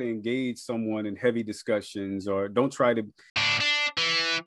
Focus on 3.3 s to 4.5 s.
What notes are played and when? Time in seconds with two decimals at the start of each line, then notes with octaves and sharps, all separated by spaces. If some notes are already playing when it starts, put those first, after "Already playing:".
3.37 A2 D4
3.61 D4
3.98 E3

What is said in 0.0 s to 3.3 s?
to engage someone in heavy discussions, or don't try to